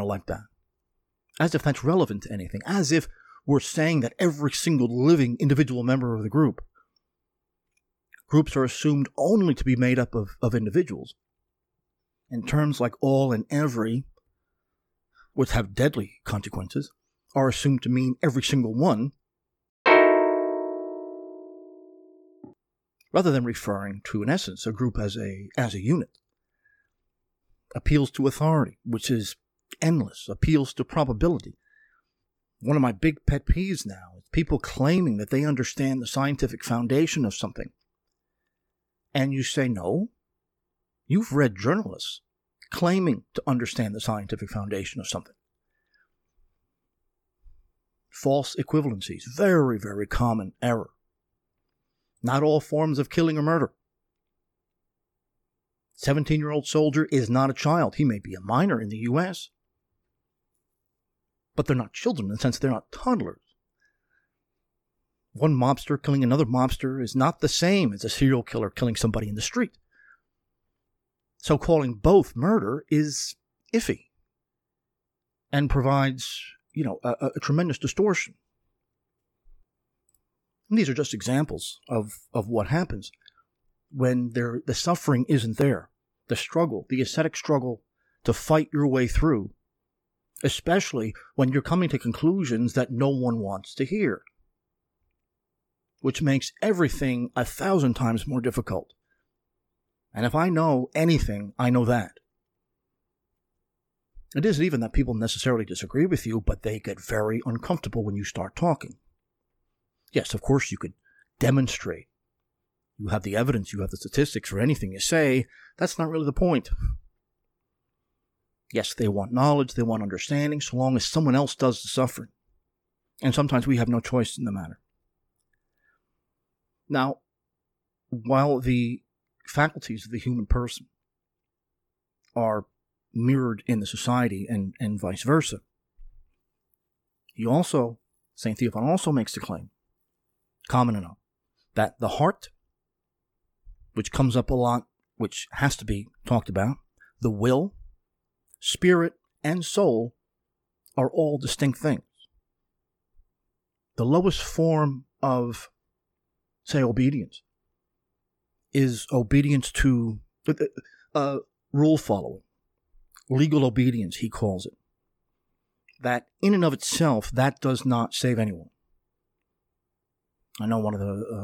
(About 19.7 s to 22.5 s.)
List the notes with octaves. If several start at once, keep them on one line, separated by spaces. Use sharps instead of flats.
D#4 E4 F#4 A4 A#4 C5